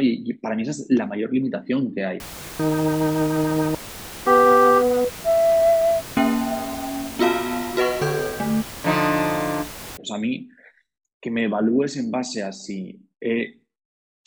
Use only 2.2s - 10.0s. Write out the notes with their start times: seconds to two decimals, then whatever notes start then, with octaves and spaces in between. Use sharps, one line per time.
2.59 D#3 D#4
4.26 B3 G4 B4
5.25 E5
6.17 A#3 C#4 E5 G5
7.19 B3 F4 F#4 F5 A5
7.77 F#4 B4 D#5 F#5 C#6
8.01 D3 A4 G6
8.40 A3
8.84 D3 F3 D#4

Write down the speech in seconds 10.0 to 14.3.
O sea, a mí que me evalúes en base a si he,